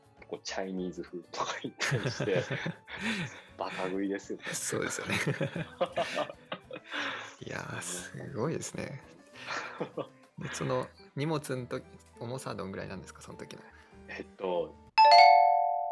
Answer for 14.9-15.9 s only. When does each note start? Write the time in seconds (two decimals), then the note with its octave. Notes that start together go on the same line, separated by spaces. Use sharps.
14.98 A5
15.05 D5
15.12 F5
15.18 F#5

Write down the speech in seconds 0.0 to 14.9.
こうチャイニーズフードとか行ったりして、バカ食いですよね。そうですよねいやーすごいですね。でその荷物の時重さはどんぐらいなんですか？その時の。えっと、